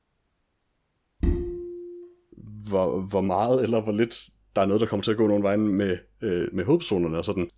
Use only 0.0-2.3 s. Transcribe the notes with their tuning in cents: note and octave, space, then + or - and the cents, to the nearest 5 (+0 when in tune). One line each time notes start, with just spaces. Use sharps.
F4 +5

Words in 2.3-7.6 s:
hvor, hvor meget eller hvor lidt der er noget, der kommer til at gå nogen vejen med, øh, med hovedpersonerne og sådan.